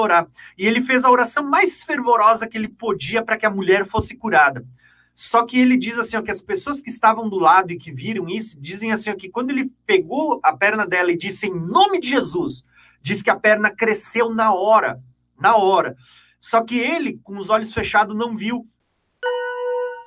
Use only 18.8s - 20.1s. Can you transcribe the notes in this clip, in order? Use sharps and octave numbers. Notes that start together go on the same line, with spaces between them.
B4 A#5 F#6